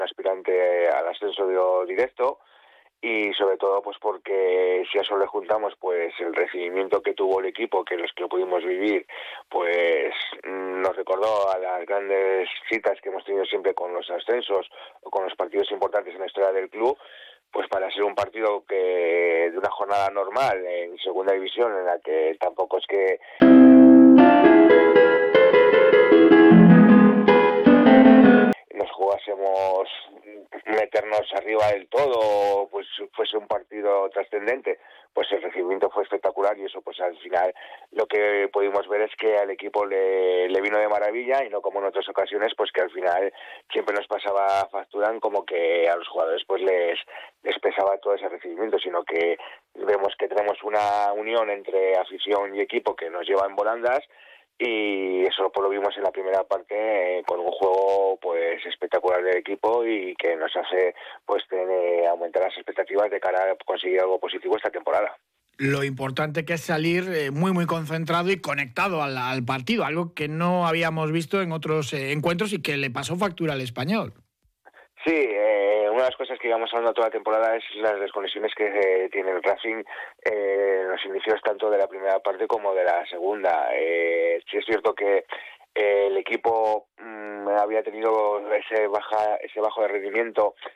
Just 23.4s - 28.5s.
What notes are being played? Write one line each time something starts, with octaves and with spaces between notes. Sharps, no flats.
C4 E4
D4 F4
E4 G#4
G#4 B4
G#4 B4
A4 C5
G#4 B4
A4 C5
G#4 B4
E4 G#4
E4 G#4
F3 A3
G#3 B3
G#3 B3
G#4 B4
B3 D4
A3 C4
A3 C4
G#3 B3